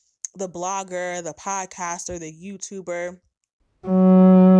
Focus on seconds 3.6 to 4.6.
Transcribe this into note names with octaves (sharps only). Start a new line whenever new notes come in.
F#3